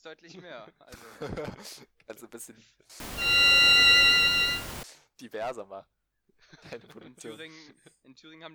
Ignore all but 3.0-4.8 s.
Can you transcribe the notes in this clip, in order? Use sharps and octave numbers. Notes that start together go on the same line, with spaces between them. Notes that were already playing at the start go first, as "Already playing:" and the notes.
F6 B6